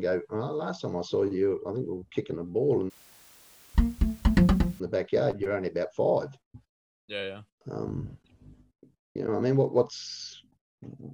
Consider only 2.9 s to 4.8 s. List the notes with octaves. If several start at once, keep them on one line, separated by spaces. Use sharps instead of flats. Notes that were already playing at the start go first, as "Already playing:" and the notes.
A#3
A3
A3
F3
G3
F3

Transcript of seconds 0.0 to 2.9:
go, oh, last time I saw you, I think we were kicking a ball in